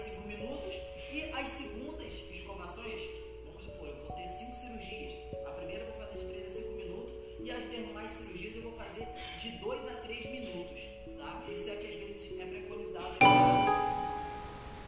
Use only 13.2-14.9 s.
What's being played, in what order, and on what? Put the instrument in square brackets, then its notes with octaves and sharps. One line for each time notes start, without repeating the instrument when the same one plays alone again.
[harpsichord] B1 E2 D3 [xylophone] G5 B5
[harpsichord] G#4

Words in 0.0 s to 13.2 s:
5 minutos e as segundas escovações, vamos supor, eu vou ter 5 cirurgias. A primeira eu vou fazer de 3 a 5 minutos e as demais cirurgias eu vou fazer de 2 a 3 minutos, tá? Isso é que às vezes é preconizado